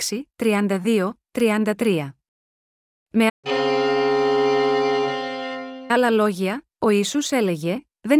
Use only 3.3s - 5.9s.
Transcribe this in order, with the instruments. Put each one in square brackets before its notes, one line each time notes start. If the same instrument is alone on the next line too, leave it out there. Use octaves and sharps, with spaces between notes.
[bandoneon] C#3 [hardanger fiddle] C4 F5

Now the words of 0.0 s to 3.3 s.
6, 32, 33. Με